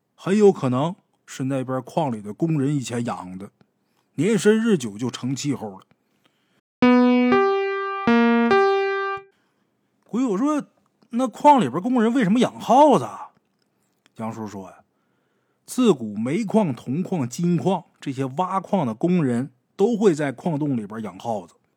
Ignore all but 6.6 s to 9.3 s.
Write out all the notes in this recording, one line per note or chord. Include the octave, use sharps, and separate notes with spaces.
B3
G4
A#3
G4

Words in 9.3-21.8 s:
鬼友说：“那矿里边工人为什么养耗子？”杨叔说：“呀，自古煤矿、铜矿、金矿这些挖矿的工人都会在矿洞里边养耗子，